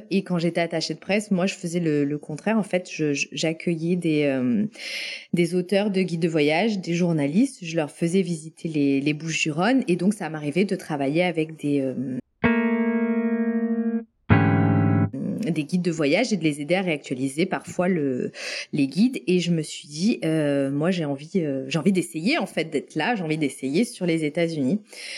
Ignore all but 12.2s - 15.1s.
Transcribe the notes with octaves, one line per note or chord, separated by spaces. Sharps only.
A3 A#3
G#2 D3 E3 A3 C#4 G4